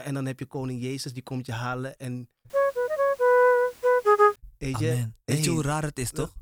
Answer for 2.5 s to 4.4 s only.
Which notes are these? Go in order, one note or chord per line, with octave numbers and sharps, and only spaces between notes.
C#5
B4
D#5
C#5
B4
B4
G#4
G#4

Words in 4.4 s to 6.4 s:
weet je... Amen. Weet je hoe raar het is, toch?